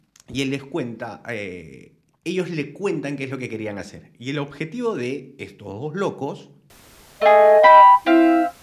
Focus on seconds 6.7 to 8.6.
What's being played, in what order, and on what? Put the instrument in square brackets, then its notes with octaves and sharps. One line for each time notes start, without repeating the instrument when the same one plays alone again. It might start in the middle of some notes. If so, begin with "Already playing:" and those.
[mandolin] A3 G#4 [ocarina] D#5
[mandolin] G5 B5
[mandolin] C4 E5 F5 [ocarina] E4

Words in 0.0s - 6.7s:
y él les cuenta, eh, ellos le cuentan qué es lo que querían hacer. Y el objetivo de estos dos locos,